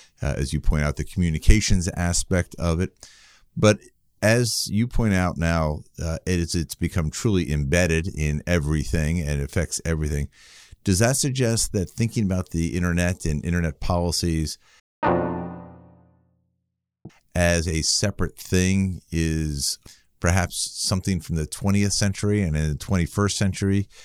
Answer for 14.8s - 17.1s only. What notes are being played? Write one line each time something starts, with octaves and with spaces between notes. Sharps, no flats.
F2 B2 D4 D#4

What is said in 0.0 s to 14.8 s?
uh, as you point out, the communications aspect of it. But as you point out now, uh, it's it's become truly embedded in everything and affects everything. Does that suggest that thinking about the internet and internet policies